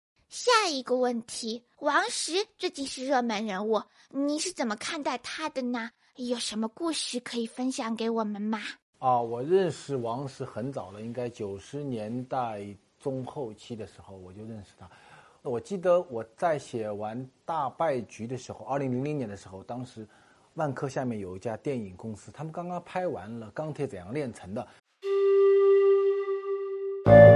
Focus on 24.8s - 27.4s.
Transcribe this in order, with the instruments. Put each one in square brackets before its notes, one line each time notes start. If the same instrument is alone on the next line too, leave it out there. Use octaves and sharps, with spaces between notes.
[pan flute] G4
[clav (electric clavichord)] A1 [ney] D5 [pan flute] F5